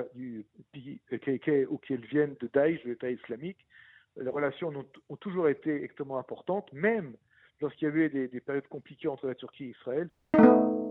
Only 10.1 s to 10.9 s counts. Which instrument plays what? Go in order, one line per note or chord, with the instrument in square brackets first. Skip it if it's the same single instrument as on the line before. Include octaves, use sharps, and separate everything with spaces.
[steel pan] D#4
A3
B3